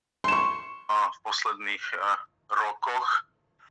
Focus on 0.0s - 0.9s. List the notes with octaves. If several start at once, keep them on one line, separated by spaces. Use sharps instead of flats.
C6 C#6 E7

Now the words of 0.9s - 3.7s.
v posledných rokoch